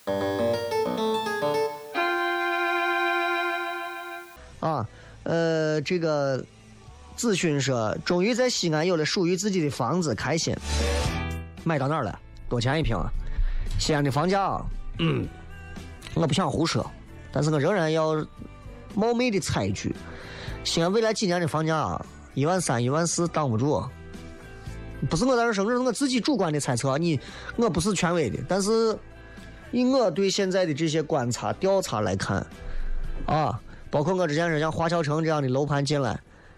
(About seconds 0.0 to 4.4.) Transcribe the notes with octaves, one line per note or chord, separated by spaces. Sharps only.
G2
G2
A#2
A#4
A4
B1
A3
A5
G#4
D3
A4
F4 G5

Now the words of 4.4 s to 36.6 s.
啊，呃，这个子勋说，终于在西安有了属于自己的房子，开心。买到哪儿了？多钱一平啊？西安的房价啊，嗯，我不想胡说。但是我仍然要冒昧的猜一句：西安未来几年的房价啊一万三、一万四挡不住。不是我在这说，这是我自己主观的猜测。你我不是权威的，但是以我对现在的这些观察调查来看，啊，包括我之前说像华侨城这样的楼盘进来，